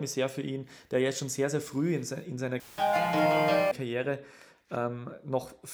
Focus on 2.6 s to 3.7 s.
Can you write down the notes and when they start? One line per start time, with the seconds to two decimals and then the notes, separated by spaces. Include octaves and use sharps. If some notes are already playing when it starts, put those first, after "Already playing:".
2.78 G#3 G5
2.92 F5
2.95 F3
3.13 D#3 F5
3.31 F3
3.48 G3